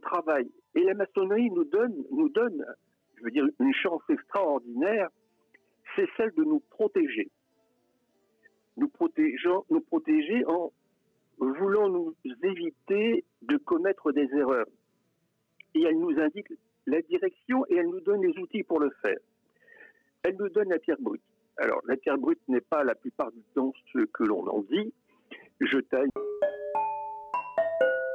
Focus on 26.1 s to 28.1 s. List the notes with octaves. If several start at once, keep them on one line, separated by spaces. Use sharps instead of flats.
G#4
D5
A5
B5
E5
C5